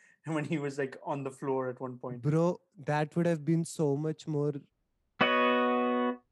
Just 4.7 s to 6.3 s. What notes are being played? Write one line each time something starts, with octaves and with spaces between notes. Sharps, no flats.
B3 F#4 C#5 D#5 F#5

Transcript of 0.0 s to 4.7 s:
And when he was like on the floor at one point. bro that would have been so much more